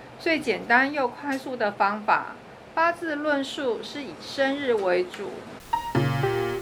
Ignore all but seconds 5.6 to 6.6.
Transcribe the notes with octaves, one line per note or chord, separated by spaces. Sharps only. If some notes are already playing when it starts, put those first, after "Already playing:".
A#5
A#2 C#3
G4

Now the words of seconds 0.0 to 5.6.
最简单又快速的方法，八字论述是以生日为主。